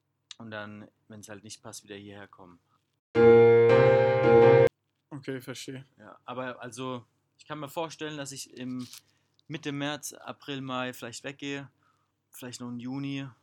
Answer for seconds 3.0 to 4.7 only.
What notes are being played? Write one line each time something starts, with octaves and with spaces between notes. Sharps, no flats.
A#2 A#3
C3 C4
A#2 A#3
C3 C4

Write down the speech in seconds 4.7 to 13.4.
Okay, verstehe. Ja, aber also, ich kann mir vorstellen, dass ich im Mitte März, April, Mai vielleicht weggehe, vielleicht noch im Juni